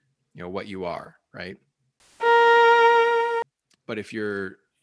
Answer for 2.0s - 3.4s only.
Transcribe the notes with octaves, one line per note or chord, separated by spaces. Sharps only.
A#4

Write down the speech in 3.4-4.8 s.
But if you're